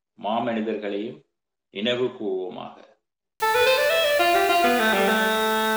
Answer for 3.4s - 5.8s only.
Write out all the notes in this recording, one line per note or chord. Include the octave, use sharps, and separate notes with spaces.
A4
B4
C5
D5
E5
D5
F4
G4
F4
B3
A3
G3
A3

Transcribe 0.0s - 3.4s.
மாமனிதர்களையும் நினைவு கூறுவோமாக